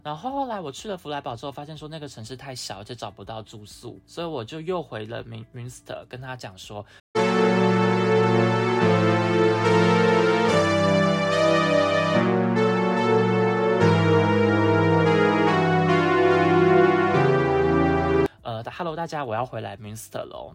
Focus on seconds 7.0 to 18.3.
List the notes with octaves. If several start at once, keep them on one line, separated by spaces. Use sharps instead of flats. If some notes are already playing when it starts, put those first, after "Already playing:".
A#2 F#3 A4
A2 F3
A#4
G2 E3 D5
D#5
A#2 F#3
A4
A4
G#2 E3 A#4
G#4
G2 E3 F#4
F4
F4
E2 C#3 E3 G4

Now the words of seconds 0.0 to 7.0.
然后后来我去了弗莱堡之后，发现说那个城市太小，而且找不到住宿，所以我就又回了 Mün Münster，跟他讲说，